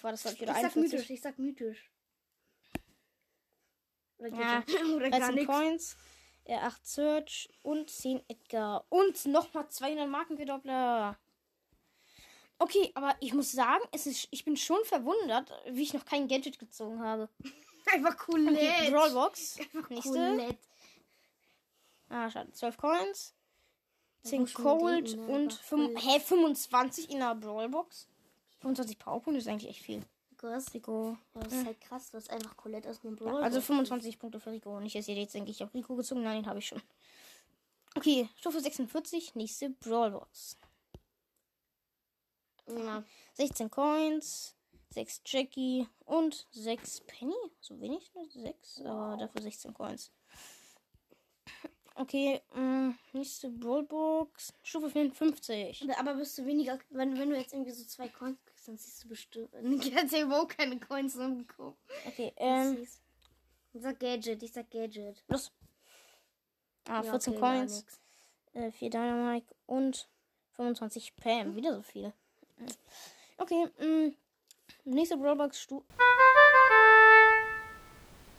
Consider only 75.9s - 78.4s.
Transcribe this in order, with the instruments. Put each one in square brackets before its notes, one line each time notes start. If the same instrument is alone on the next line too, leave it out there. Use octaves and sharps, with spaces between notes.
[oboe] B4
C5
D5
C5
A4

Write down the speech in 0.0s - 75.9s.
war das, glaube ich, ich oder sag 41. mythisch, ich sag mythisch. Oder, Ja, schon. Oder gar 13 nichts. Coins, äh, 8 Search und 10 Edgar. Und nochmal 200 Markenverdoppler. Okay, aber ich muss sagen, es ist, ich bin schon verwundert, wie ich noch kein Gadget gezogen habe. Einfach Okay, Colette. Brawlbox. Nächste. Colette. Ah, schade. 12 Coins. 10 muss schon Cold denken, ne, und aber fünf- hä, 25 in der Brawlbox. 25 Powerpunkte ist eigentlich echt viel. Krass. Rico. Ja, das ist halt krass, du hast einfach Colette aus einem Brawl. Also 25 Punkte für Rico. Nicht, dass ihr jetzt denke ich habe Rico gezogen. Nein, den habe ich schon. Okay, Stufe 46, nächste Brawlbox. Ja. 16 Coins, 6 Jackie und 6 Penny. So wenig, nur 6, aber dafür 16 Coins. Okay, mh, nächste Brawlbox. Stufe 54. Aber- Aber bist du weniger, wenn, wenn du jetzt irgendwie so zwei Coins dann siehst du bestimmt. Ich hatte ja überhaupt keine Coins umgeguckt. Okay, ähm, Ich sag Gadget, ich sag Gadget. los. Ah, Ja, 14 okay, Coins, äh, 4 Dynamite und 25 Pam. Wieder so viele. Okay, mh, nächste Brawlbox Stufe.